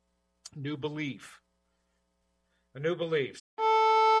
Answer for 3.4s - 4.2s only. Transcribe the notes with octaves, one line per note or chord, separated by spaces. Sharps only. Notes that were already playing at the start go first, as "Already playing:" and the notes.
A4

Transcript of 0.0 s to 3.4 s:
new belief. A new belief.